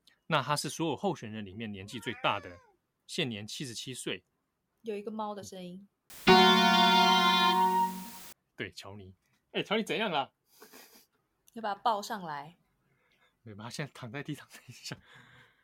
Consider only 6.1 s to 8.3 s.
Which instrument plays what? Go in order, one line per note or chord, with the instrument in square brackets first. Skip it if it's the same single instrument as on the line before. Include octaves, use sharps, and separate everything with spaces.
[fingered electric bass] F#3 A3 A#3 [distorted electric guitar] F4 [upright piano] F#4 [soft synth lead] A#5